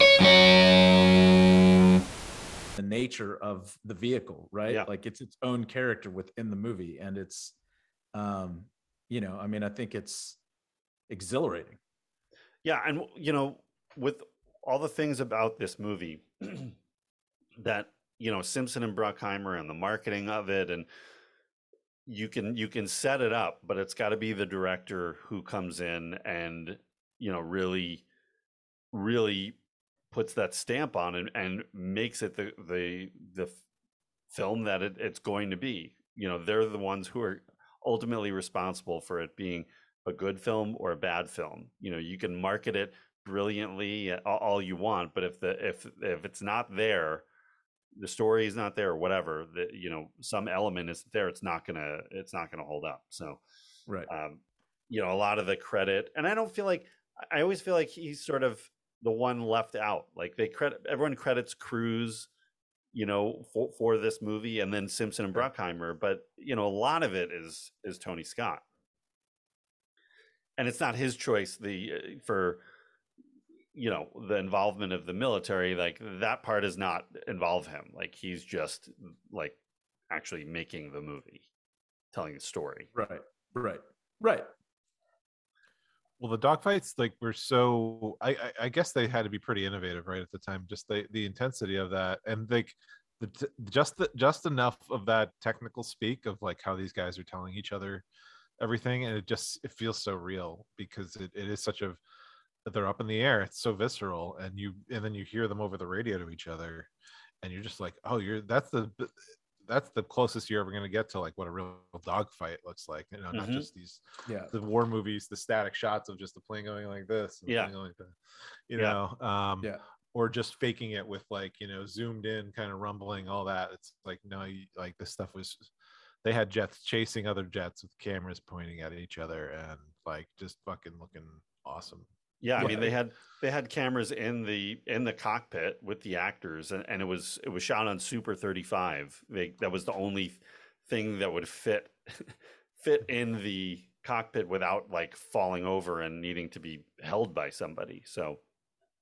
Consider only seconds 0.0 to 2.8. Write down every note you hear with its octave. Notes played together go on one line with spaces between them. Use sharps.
C#5
F#2 C#5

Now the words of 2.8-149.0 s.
the nature of the vehicle right Yeah. like it's its own character within the movie and it's um you know i mean i think it's exhilarating Yeah, and you know, with all the things about this movie that you know Simpson and Bruckheimer and the marketing of it, and you can you can set it up, but it's got to be the director who comes in and you know really, really puts that stamp on and and makes it the the the film that it, it's going to be. You know, they're the ones who are ultimately responsible for it being a good film or a bad film. You know, you can market it brilliantly uh, all, you want, but if the if if it's not there, the story is not there, or whatever, the you know some element isn't there, it's not gonna it's not gonna hold up. So, right um, you know, a lot of the credit, and I don't feel like I always feel like he's sort of the one left out. Like they credit everyone credits Cruise, you know, for for this movie, and then Simpson and Bruckheimer, but you know, a lot of it is is Tony Scott, and it's not his choice. The uh, for you know the involvement of the military, like that part does not involve him. Like he's just like actually making the movie, telling the story. right right right Well, the dogfights like were so. I, I I guess they had to be pretty innovative, right, at the time. Just the the intensity of that, and like the just the, just enough of that technical speak of like how these guys are telling each other everything, and it just it feels so real because it, it is such a they're up in the air. It's so visceral, and you and then you hear them over the radio to each other, and you're just like, oh, you're that's the that's the closest you're ever going to get to like what a real dogfight looks like. You know, not Mhm. just these yeah the war movies, the static shots of just the plane going like this, Yeah. like that, you Yeah. know, um, Yeah. or just faking it with like you know zoomed in, kind of rumbling, all that. It's like no, you, like this stuff was. They had jets chasing other jets with cameras pointing at each other, and like just fucking looking awesome. Yeah, I mean they had they had cameras in the in the cockpit with the actors, and, and it was it was shot on Super 35. They that was the only thing that would fit fit in the cockpit without like falling over and needing to be held by somebody. So